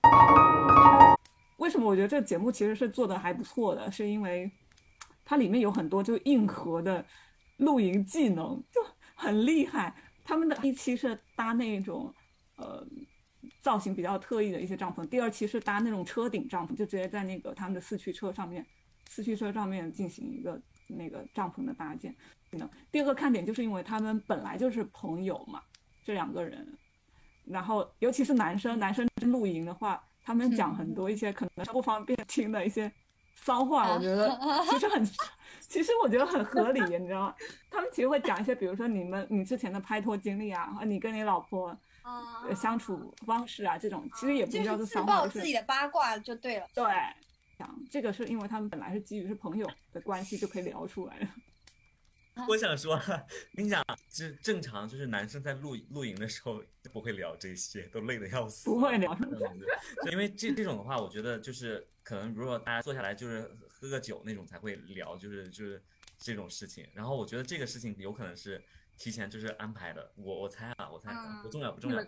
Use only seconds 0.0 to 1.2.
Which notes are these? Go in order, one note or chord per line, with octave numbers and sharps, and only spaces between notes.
A#5
C#6
A#5
C#6
D#6
D#6
C#6
A#5
G#5
A#5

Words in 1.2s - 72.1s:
为什么我觉得这个节目其实是做的还不错的？是因为它里面有很多就硬核的。露营技能就很厉害，他们的一期是搭那种，呃，造型比较特异的一些帐篷，第二期是搭那种车顶帐篷，就直接在那个他们的四驱车上面，四驱车上面进行一个那个帐篷的搭建。第二个看点就是因为他们本来就是朋友嘛，这两个人，然后尤其是男生，男生露营的话，他们讲很多一些可能不方便听的一些。骚话，我觉得其实很，其实我觉得很合理，你知道吗？他们其实会讲一些，比如说你们你之前的拍拖经历啊，你跟你老婆相处方式啊，这种其实也不叫做骚话，就是自己的八卦就对了。对，想这个是因为他们本来是基于是朋友的关系就可以聊出来的。我想说，跟你讲，是正常，就是男生在露露营的时候就不会聊这些，都累得要死。不会聊，因为这这种的话，我觉得就是可能，如果大家坐下来就是喝个酒那种才会聊，就是就是这种事情。然后我觉得这个事情有可能是提前就是安排的。我我猜啊，我猜不重要不重要。